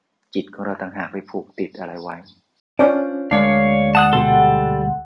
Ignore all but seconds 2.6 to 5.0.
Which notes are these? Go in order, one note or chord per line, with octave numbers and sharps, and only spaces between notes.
C#4 D4 F4 C5 D5
D2 G#3 A#3 D4 C#5 D5 F5
F#5 A5 D#6 F#6
B2 G3 A4 C6